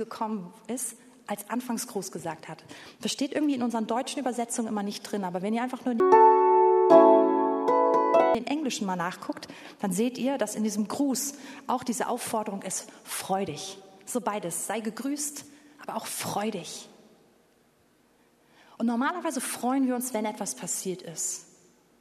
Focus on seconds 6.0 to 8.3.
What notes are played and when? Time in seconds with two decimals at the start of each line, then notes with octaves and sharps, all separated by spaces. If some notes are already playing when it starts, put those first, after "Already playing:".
Already playing: C#4 F#4
6.12 A4
6.90 A3 C#4 E4
7.68 B4
7.94 B4
8.14 E5
8.20 F#5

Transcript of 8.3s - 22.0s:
den englischen mal nachguckt, dann seht ihr, dass in diesem Gruß auch diese Aufforderung ist, freudig. So beides, sei gegrüßt, aber auch freudig. Und normalerweise freuen wir uns, wenn etwas passiert ist.